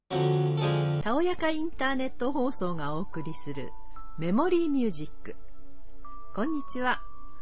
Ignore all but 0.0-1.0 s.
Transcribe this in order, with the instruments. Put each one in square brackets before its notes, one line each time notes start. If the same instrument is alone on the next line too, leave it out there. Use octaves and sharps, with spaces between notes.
[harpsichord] F2 D3 F3 F#3 F#4
A4
F2 D3 F3 G#3 G#4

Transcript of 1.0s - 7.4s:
たおやかインターネット放送がお送りするメモリーミュージック。こんにちは。